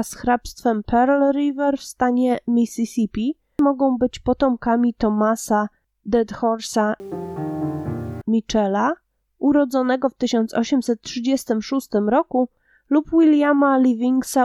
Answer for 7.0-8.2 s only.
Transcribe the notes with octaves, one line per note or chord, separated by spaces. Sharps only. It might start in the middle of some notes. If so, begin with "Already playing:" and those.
Already playing: G3
F3
D#3
D3
A#2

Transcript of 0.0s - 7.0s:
z hrabstwem Pearl River w stanie Mississippi. Mogą być potomkami Thomasa Deadhorsa